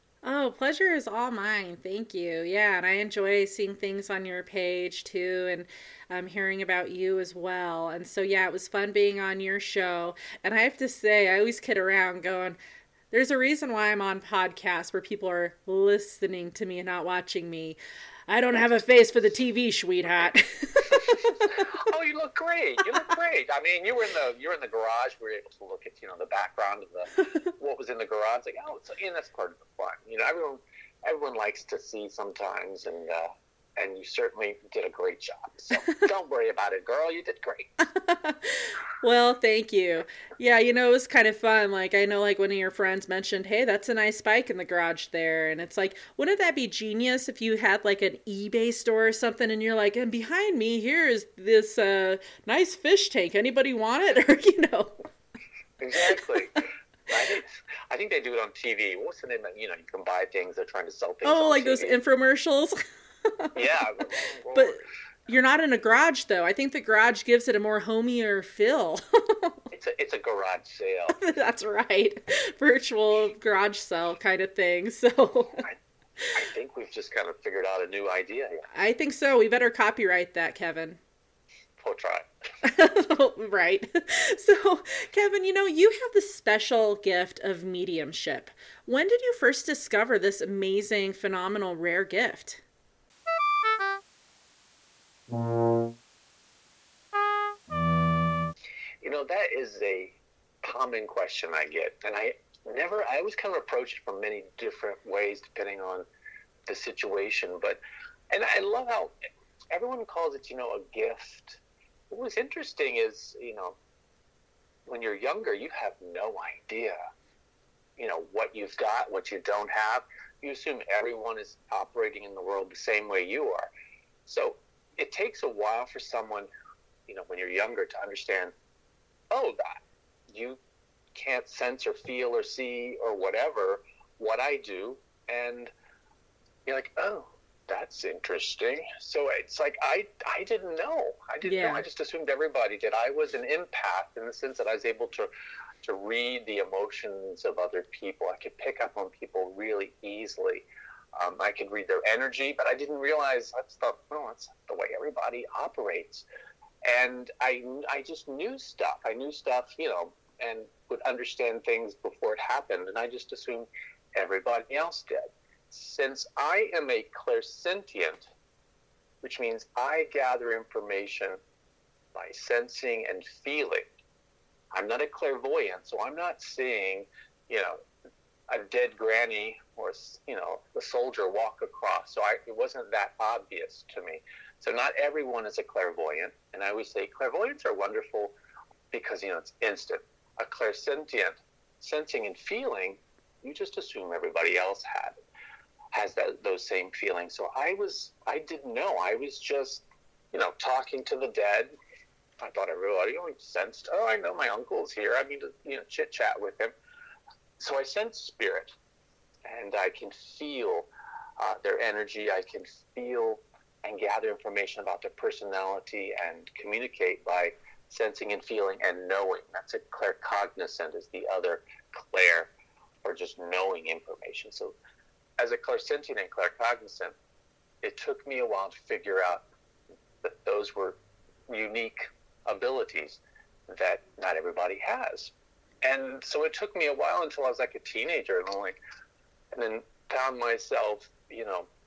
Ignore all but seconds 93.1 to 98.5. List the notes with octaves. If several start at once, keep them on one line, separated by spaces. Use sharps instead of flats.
E5
D6
A4
G4
A#2
G#4
E2 D5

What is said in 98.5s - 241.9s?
You know, that is a common question I get. And I never, I always kind of approach it from many different ways depending on the situation. But, and I love how everyone calls it, you know, a gift. What was interesting is, you know, when you're younger, you have no idea, you know, what you've got, what you don't have. You assume everyone is operating in the world the same way you are. So it takes a while for someone, you know, when you're younger to understand, oh, that you can't sense or feel or see or whatever what I do. And you're like, oh, that's interesting. So it's like I I didn't know. I didn't Yeah. know. I just assumed everybody did. I was an empath in the sense that I was able to to read the emotions of other people. I could pick up on people really easily. Um, I could read their energy, but I didn't realize that's the well, that's the way everybody operates. And I I just knew stuff. I knew stuff, you know, and would understand things before it happened, and I just assumed everybody else did. Since I am a clairsentient, which means I gather information by sensing and feeling. I'm not a clairvoyant, so I'm not seeing, you know, a dead granny or you know a soldier walk across. So I, it wasn't that obvious to me. So not everyone is a clairvoyant, and I always say clairvoyants are wonderful because you know it's instant. A clairsentient, sensing and feeling, you just assume everybody else had has that those same feelings. So I was I didn't know. I was just you know talking to the dead. I thought everybody only sensed. Oh, I know my uncle's here. I need to you know chit chat with him. So I sense spirit, and I can feel uh, their energy. I can feel and gather information about their personality and communicate by sensing and feeling and knowing. That's a claircognizant is the other clair, or just knowing information. So as a clairsentient and claircognizant, it took me a while to figure out that those were unique abilities that not everybody has. And so it took me a while until I was like a teenager and I'm like, and then found myself, you know,